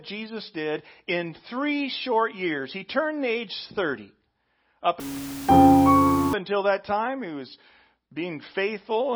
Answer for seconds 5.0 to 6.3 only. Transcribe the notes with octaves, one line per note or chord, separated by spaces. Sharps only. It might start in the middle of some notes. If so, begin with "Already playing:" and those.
Already playing: C#3
F2 C#3 F3 G5
C#6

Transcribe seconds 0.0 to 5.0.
Jesus did in three short years. He turned age 30. Up